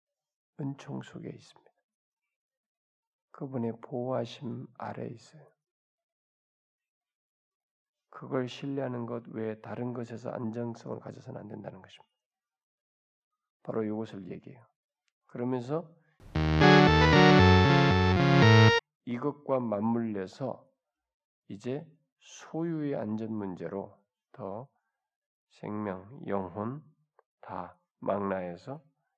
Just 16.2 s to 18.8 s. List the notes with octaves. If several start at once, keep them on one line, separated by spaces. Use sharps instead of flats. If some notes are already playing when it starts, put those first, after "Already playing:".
D#2
D3 F#3 G#4
D#2 A4
B4
D3 F#3 A#4
F#2 A4
C#3 F3
F#2
C#3 F3
A2 A#4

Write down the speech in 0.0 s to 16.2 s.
은총 속에 있습니다. 그분의 보호하심 아래에 있어요. 그걸 신뢰하는 것 외에 다른 것에서 안정성을 가져서는 안 된다는 것입니다. 바로 이것을 얘기해요. 그러면서